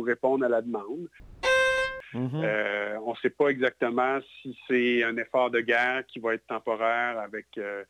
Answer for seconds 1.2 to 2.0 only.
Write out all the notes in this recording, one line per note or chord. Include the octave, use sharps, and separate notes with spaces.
C5